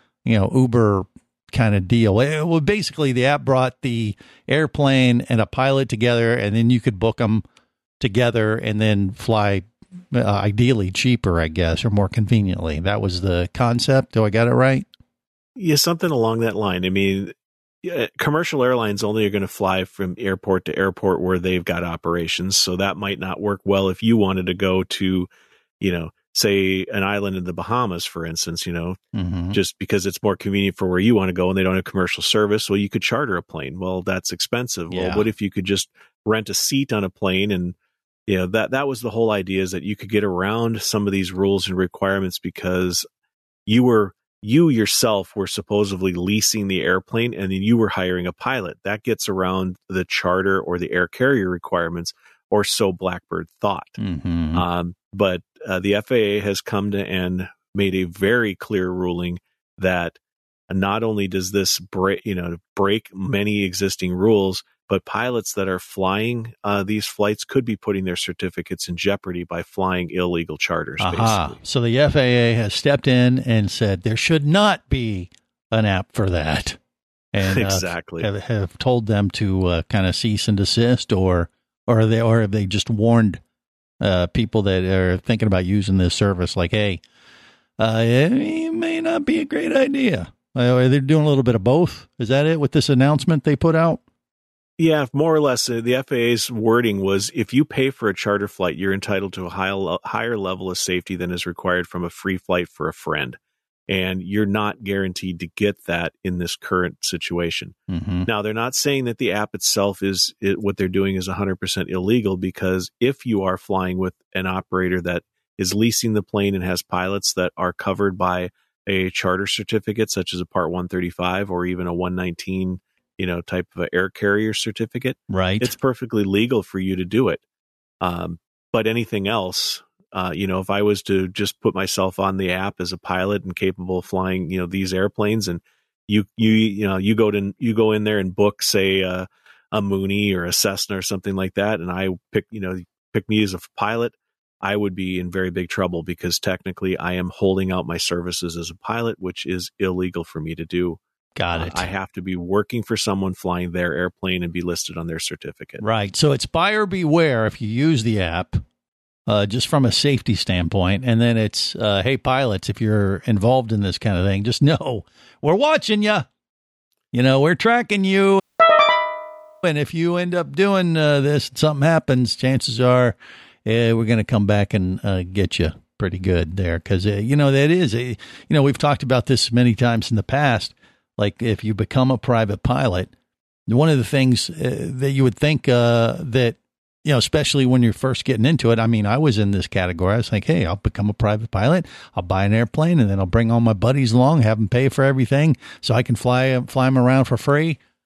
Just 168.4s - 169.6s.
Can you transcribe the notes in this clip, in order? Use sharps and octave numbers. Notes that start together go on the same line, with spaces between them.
E5
D#5
D6
B5